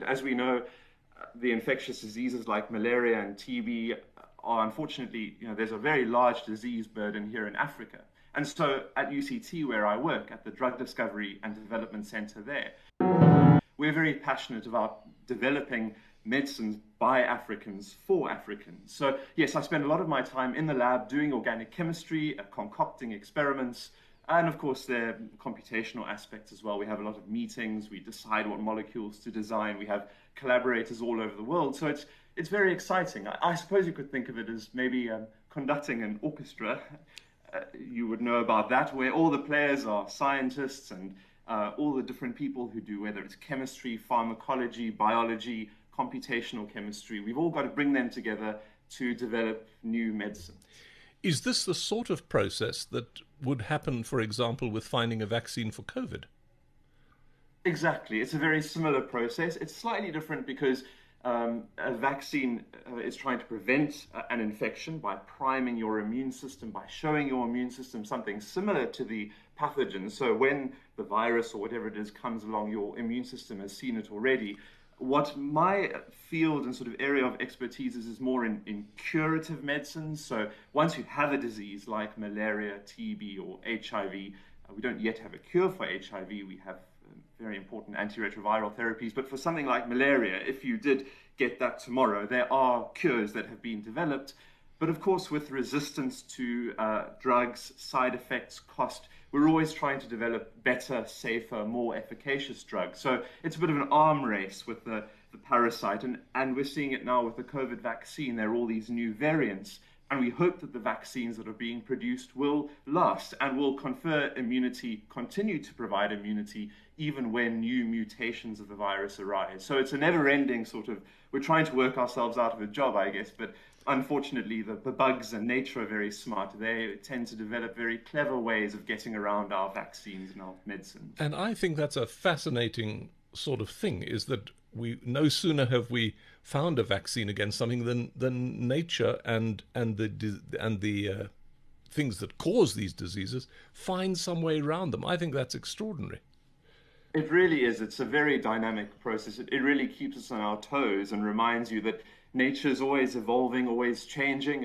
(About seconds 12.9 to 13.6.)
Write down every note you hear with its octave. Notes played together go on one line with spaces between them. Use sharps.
F#3
E3
D3
C#3
C#3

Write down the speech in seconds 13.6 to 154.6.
we're very passionate about developing medicines by Africans for Africans. So, yes, I spend a lot of my time in the lab doing organic chemistry, uh, concocting experiments, and of course, are computational aspects as well. We have a lot of meetings. We decide what molecules to design. We have collaborators all over the world. So it's it's very exciting. I, I suppose you could think of it as maybe um, conducting an orchestra. Uh, you would know about that, where all the players are scientists and uh, all the different people who do whether it's chemistry, pharmacology, biology, computational chemistry. We've all got to bring them together to develop new medicine. Is this the sort of process that would happen, for example, with finding a vaccine for COVID? Exactly. It's a very similar process. It's slightly different because um, a vaccine uh, is trying to prevent uh, an infection by priming your immune system, by showing your immune system something similar to the pathogen. So when the virus or whatever it is comes along, your immune system has seen it already what my field and sort of area of expertise is is more in, in curative medicine. So once you have a disease like malaria, TB, or HIV, uh, we don't yet have a cure for HIV. We have very important antiretroviral therapies. But for something like malaria, if you did get that tomorrow, there are cures that have been developed. But of course, with resistance to uh, drugs, side effects, cost, we're always trying to develop better, safer, more efficacious drugs. So it's a bit of an arm race with the, the parasite, and, and we're seeing it now with the COVID vaccine. There are all these new variants, and we hope that the vaccines that are being produced will last and will confer immunity, continue to provide immunity, even when new mutations of the virus arise. So it's a never ending sort of, we're trying to work ourselves out of a job, I guess, but unfortunately, the, the bugs and nature are very smart. They tend to develop very clever ways of getting around our vaccines and our medicines. And I think that's a fascinating sort of thing is that we no sooner have we found a vaccine against something than than nature and and the and the uh, things that cause these diseases find some way around them. I think that's extraordinary. It really is. It's a very dynamic process. It, it really keeps us on our toes and reminds you that nature is always evolving, always changing.